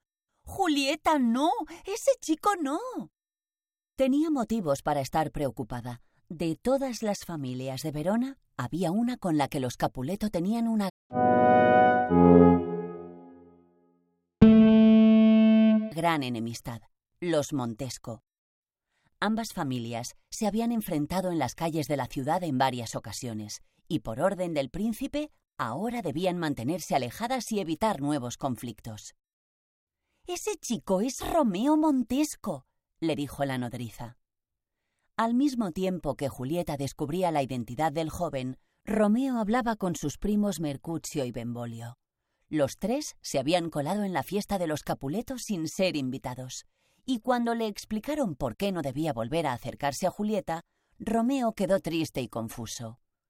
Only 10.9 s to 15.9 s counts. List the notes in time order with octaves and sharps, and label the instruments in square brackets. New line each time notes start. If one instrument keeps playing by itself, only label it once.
[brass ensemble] G1 A#2 F#3 B3 D#5 F#5
F2 G#4
[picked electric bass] A3